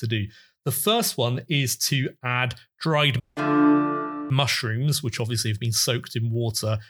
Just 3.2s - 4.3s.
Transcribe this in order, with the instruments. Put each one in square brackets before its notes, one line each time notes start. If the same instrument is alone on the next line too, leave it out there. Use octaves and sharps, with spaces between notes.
[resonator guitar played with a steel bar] D3 F3 A3 D4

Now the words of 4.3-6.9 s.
mushrooms, which obviously have been soaked in water